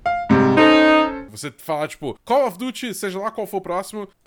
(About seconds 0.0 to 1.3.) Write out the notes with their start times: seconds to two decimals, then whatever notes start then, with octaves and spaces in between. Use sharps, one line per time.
0.06 F5
0.30 G#2 C3 G3
0.57 C#4 D#4 A4 C5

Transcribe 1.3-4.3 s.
Você falar, tipo, Call of Duty, seja lá qual for o próximo,